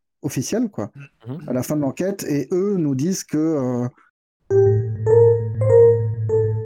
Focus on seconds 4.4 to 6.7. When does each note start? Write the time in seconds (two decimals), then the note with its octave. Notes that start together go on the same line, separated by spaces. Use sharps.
4.51 A2 G4
4.66 A2
4.80 A2
4.96 A2
5.06 A4
5.10 A2 A#4
5.26 A2
5.40 A2
5.55 A2
5.61 C5
5.69 A2 A#4
5.85 A2
5.99 A2
6.14 A2
6.29 A2 A4
6.44 A2